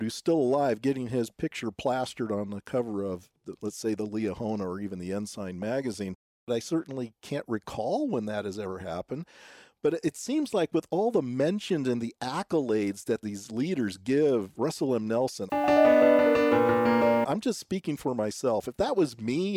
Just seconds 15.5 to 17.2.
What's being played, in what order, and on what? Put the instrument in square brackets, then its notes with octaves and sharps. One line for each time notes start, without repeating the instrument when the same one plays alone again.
[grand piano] D4 [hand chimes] G#5
[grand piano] D4 [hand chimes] F#5
[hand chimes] D#5
[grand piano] B3 [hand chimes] D5
[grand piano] D4 [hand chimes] B4
[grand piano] D4
[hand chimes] A#4
[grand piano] D4
[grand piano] A#2 [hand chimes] B4
[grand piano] A#2
A#3
[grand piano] A#3 [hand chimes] D5